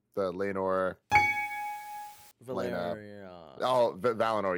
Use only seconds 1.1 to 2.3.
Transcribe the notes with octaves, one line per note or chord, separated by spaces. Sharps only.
G#5 C#7